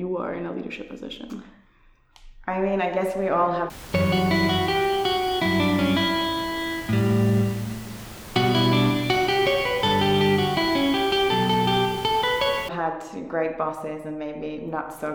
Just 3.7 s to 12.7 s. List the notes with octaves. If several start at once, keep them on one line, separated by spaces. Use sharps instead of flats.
F#2 E3 G3 C#5
F#4
E4
F#4
G4
F#4
G2 F#3 E4
D4
C#4
E4
A2 G3
B2 G3 F#4
E4
D4
F#4
G4
C#5
B4
G2 D3 G3 A4
G4
G4
F#4
E4
C#4
G4
G4
B2 F#3 A4
A4
G4
A4
B4
C#5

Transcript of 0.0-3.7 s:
you are in a leadership position? I mean, I guess we all have